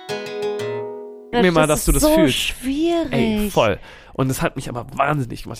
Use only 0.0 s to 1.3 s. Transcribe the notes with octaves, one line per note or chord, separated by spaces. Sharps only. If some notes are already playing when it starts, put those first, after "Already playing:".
Already playing: E4 F#4
G#3 B3
G#3
G#3
A#2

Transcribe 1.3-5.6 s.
Zeig mir mal, dass ist du das so fühlst. schwierig. Ey, voll. Und es hat mich aber wahnsinnig gemacht.